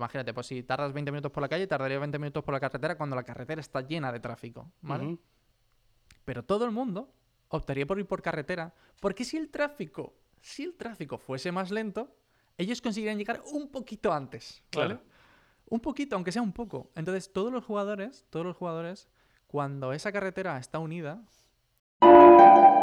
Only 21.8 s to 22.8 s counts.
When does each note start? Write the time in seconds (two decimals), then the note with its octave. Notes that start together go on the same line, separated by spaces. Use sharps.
22.02 D4 F4 G#4 B4 B5
22.20 G#5
22.39 G5
22.56 G5